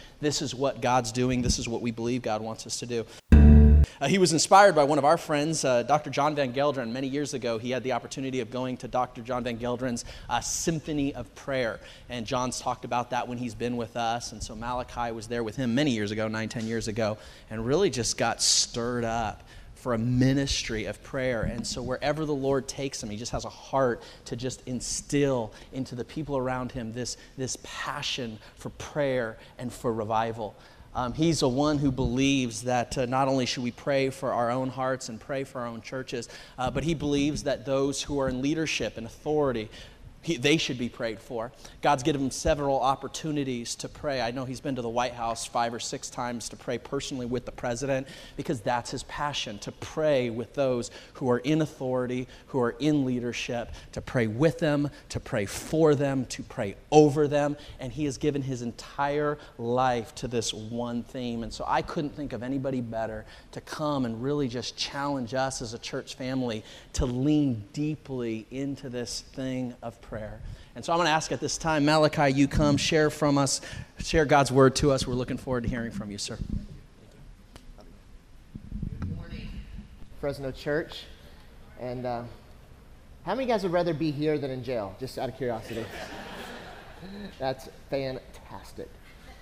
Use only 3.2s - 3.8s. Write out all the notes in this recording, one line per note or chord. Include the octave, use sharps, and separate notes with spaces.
D2